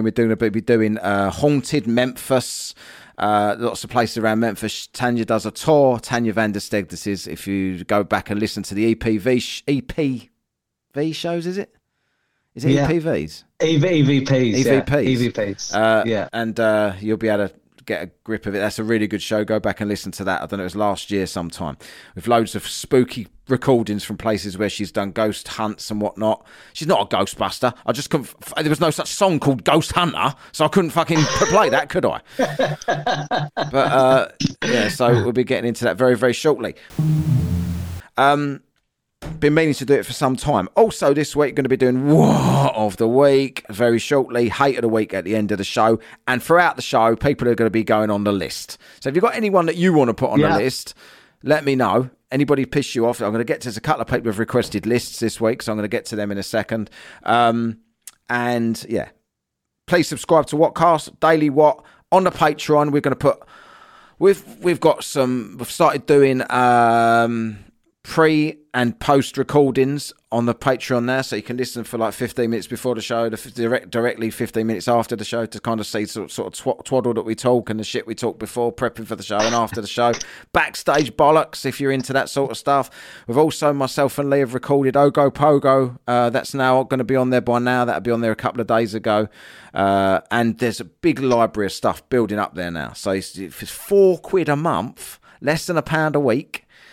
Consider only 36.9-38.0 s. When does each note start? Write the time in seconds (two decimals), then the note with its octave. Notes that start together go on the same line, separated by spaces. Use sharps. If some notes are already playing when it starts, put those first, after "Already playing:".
36.99 D#3
37.09 D#3
37.19 F2
37.29 B2
37.39 F2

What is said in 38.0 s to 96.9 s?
Um, been meaning to do it for some time. Also, this week, going to be doing what of the week very shortly, hate of the week at the end of the show. And throughout the show, people are going to be going on the list. So if you've got anyone that you want to put on Yeah. the list, let me know. Anybody piss you off? I'm going to get to there's a couple of people have requested lists this week, so I'm going to get to them in a second. Um, and yeah, please subscribe to Whatcast Daily What on the Patreon. We're going to put we've we've got some we've started doing um pre and post recordings on the patreon there so you can listen for like 15 minutes before the show the f- direct, directly 15 minutes after the show to kind of see sort, sort of tw- twaddle that we talk and the shit we talk before prepping for the show and after the show. Backstage bollocks if you're into that sort of stuff. We've also myself and lee have recorded Ogopogo uh, that's now going to be on there by now. That'll be on there a couple of days ago. Uh, and there's a big library of stuff building up there now. So if it's four quid a month less than a pound a week